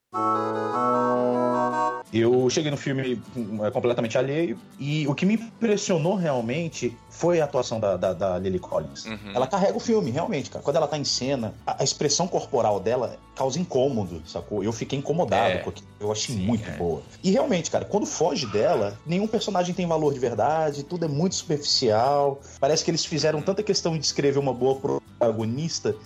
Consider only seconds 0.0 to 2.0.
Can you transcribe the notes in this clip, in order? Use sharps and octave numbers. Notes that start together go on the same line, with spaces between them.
A2 F#4 A4
G#4 B4
G#4 B4
B2 F#4 A4
D#4 F#4
G#3
E4
D#4 F#4
D#4 F#4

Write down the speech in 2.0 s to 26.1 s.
Eu cheguei no filme hum, é, completamente alheio e o que me impressionou realmente foi a atuação da, da, da Lily Collins. Uhum. Ela carrega o filme, realmente, cara. Quando ela tá em cena, a, a expressão corporal dela causa incômodo, sacou? Eu fiquei incomodado É. com aquilo. Eu achei Sim, muito é. boa. E realmente, cara, quando foge dela, nenhum personagem tem valor de verdade, tudo é muito superficial. Parece que eles fizeram tanta questão de escrever uma boa protagonista